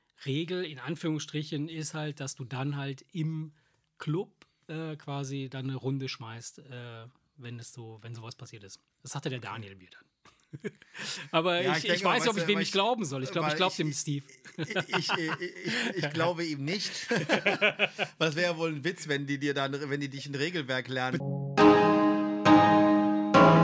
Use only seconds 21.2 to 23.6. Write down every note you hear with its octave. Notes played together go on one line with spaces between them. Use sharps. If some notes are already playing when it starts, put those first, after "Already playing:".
Already playing: C#3 F#3
G#3 D#4 G#4
G#3 D#4 G#4
E3 G#3 C#4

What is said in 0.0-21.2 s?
Regel in Anführungsstrichen ist halt, dass du dann halt im Club äh, quasi dann eine Runde schmeißt, äh, wenn es so, wenn sowas passiert ist. Das sagte der Daniel mir dann. Aber Ja, ich, ich ich, weiß nicht, ob ich du, ich ich- glauben soll. Ich glaube, ich glaube dem Steve. Ich, ich, ich, glaube ihm nicht. Was wäre wohl ein Witz, wenn die dir dann, wenn die dich ein Regelwerk lernen